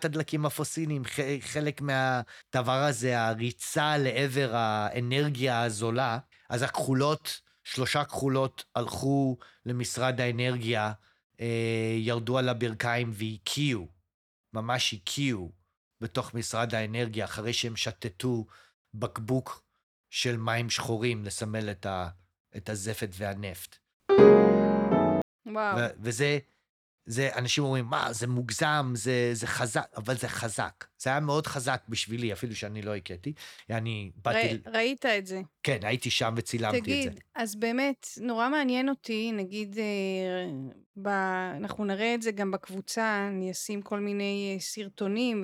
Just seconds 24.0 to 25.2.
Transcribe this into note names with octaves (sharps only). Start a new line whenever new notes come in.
G4
C#2 C#3 F#3 G#3 A#3 G#4
F#2 D#3 G#3 A3 B3 A4